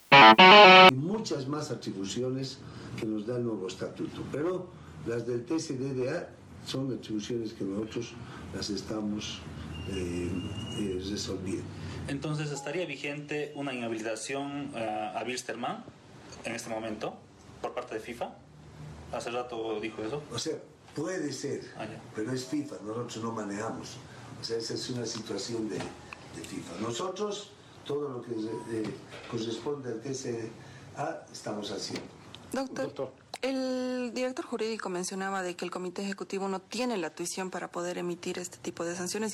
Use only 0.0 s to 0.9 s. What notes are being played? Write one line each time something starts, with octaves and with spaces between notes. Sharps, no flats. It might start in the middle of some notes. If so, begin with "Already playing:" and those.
C#3
A2
F#3
G#3
F#3